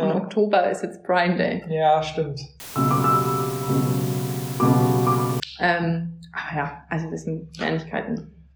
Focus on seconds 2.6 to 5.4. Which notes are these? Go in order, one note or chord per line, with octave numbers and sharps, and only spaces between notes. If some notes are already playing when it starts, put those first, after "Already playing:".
C#2 B2 F#3 E6
D6
E6
C#2 B2 F#3
C#2 B2 F#3 D6
D6